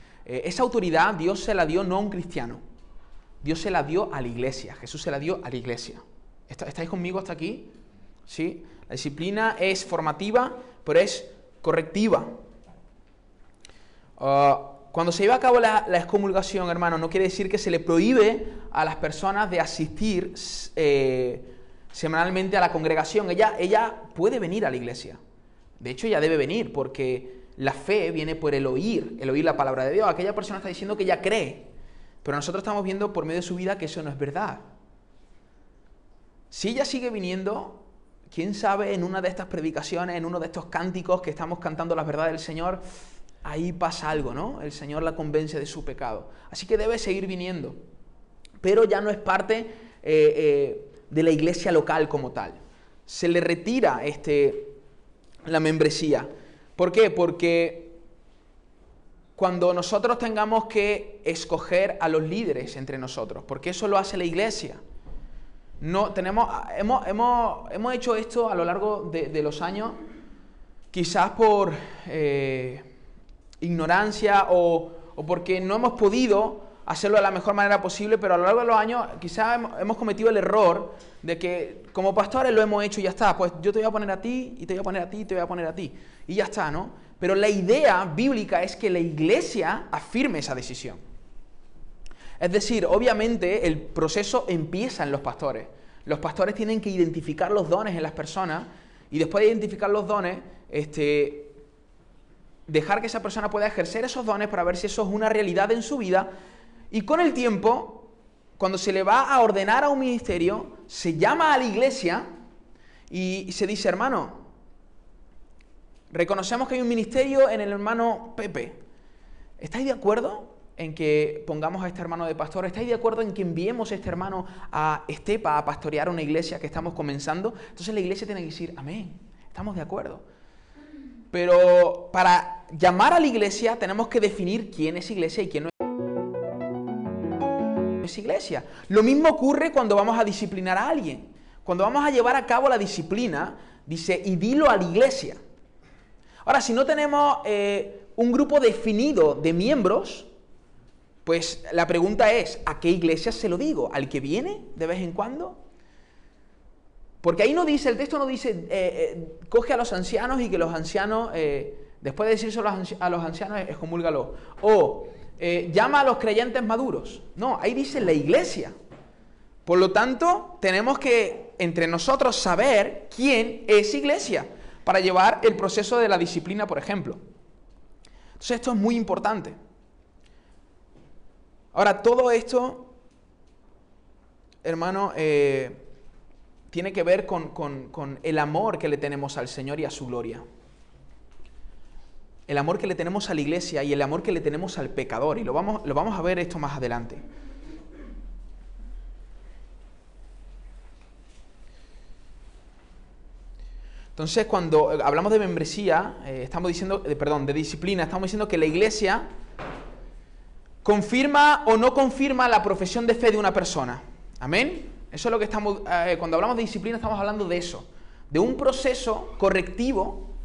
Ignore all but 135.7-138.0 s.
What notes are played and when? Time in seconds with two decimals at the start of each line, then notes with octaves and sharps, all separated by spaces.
135.80 B3 A4
135.98 B2 C#5
136.07 B4
136.16 F#3 A4
136.34 B2 B4
136.43 E5
136.47 D5
136.52 B3
136.61 E5
136.70 B2 F#5
136.87 A3 F#5
137.05 F#2
137.23 E3
137.31 F#5
137.41 C#4 G#5
137.59 A3
137.77 F#2